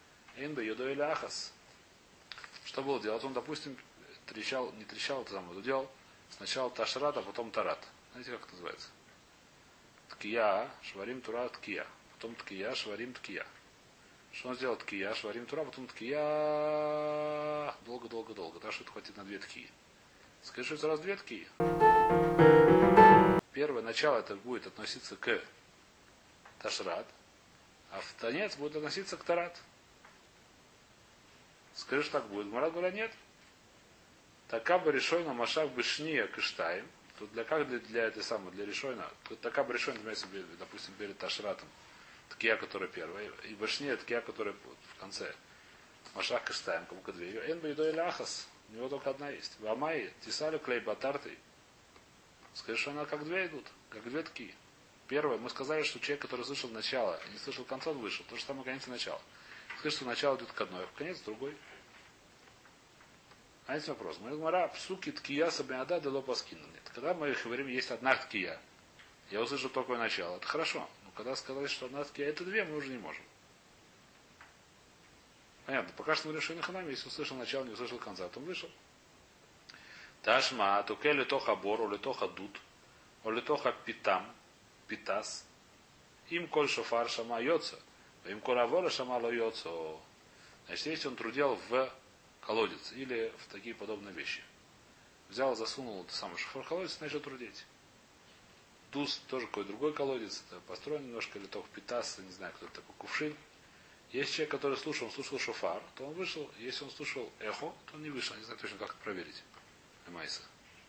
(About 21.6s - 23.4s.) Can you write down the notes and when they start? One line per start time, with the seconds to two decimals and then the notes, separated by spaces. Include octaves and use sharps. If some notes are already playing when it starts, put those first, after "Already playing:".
Already playing: D#3 F3
21.81 A4
22.10 D#3 F3
22.39 D3 E3 A#4
22.68 E3 F#3
22.82 F3 G3
22.97 F3 G3 A4
23.11 E3 F#3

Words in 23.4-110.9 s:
Первое начало это будет относиться к ташрат, а в конец будет относиться к тарат. Скажи, что так будет. Марат говорит, нет. Така бы решойна машах бышния кыштаем. Тут для как для, для этой самой, для решойна. Тут така бы решойна, допустим, перед ташратом. Ткия, которая первая. И башния, ткия, которая в конце. Машах кыштаем, как бы две. Эн бы или ахас. У него только одна есть. В Амай, тисалю клей батарты. Скажи, что она как две идут, как две ткии. Первое, мы сказали, что человек, который слышал начало не слышал конца, он вышел. То же самое конец и начало. Скажи, что начало идет к одной, а в конец другой. А есть вопрос. Мы говорим, псуки ткия сабиада дело паскину. Нет. Когда мы говорим, есть одна ткия, я услышал только начало. Это хорошо. Но когда сказали, что одна ткия, это две, мы уже не можем. Понятно. Пока что мы решили ханами, если услышал начало, не услышал конца, то он вышел. Ташма, туке литоха бор, литоха дуд, литоха питам, питас. Им коль шофар шама йоца. Им коль авора шама ло йоца. Значит, если он трудил в колодец или в такие подобные вещи. Взял, засунул это самый шофар колодец, начал трудить. Дус тоже какой-то другой колодец, это построен немножко, или только питас, не знаю, кто это такой, кувшин. Есть человек, который слушал, он слушал шофар, то он вышел. Если он слушал эхо, то он не вышел. Не знаю точно, как это проверить. Эмайса.